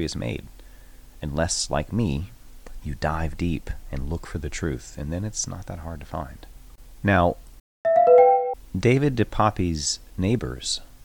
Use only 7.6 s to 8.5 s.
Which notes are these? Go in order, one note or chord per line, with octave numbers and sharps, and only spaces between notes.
E5
F5
B4
G5